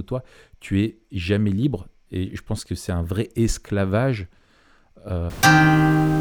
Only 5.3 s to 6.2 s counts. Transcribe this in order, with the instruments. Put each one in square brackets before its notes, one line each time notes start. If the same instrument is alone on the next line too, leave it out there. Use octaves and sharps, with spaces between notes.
[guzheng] D#3 C4 G4